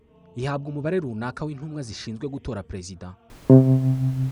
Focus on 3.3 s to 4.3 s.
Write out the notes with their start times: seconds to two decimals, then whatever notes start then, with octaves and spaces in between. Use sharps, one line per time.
3.50 C3